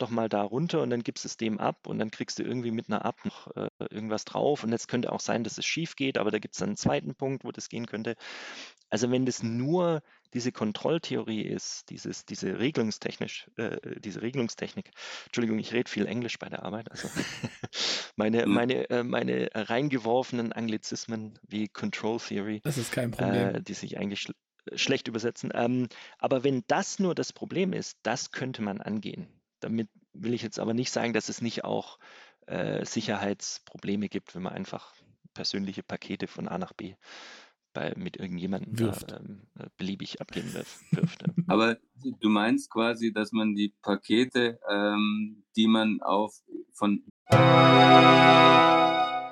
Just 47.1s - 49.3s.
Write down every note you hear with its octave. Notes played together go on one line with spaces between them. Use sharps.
C3 E3 F#5 D#6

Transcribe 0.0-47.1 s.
doch mal da runter und dann gibst es dem ab und dann kriegst du irgendwie mit einer App noch äh, irgendwas drauf und jetzt könnte auch sein, dass es schief geht, aber da gibt es einen zweiten Punkt, wo das gehen könnte. Also wenn das nur diese Kontrolltheorie ist, dieses, diese Regelungstechnisch, äh, diese Regelungstechnik, Entschuldigung, ich rede viel Englisch bei der Arbeit, also meine, meine, äh, meine reingeworfenen Anglizismen wie Control Theory, das ist kein Problem. Äh, die sich eigentlich schl schlecht übersetzen. Ähm, aber wenn das nur das Problem ist, das könnte man angehen. Damit will ich jetzt aber nicht sagen, dass es nicht auch äh, Sicherheitsprobleme gibt, wenn man einfach persönliche Pakete von A nach B bei, mit irgendjemandem wirft. Da, ähm, beliebig abgeben wirft. Aber du meinst quasi, dass man die Pakete, ähm, die man auf von